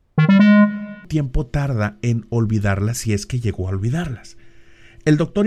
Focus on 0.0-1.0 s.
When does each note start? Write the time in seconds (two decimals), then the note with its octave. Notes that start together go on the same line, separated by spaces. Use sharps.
0.18 D#3
0.29 G3
0.39 G#3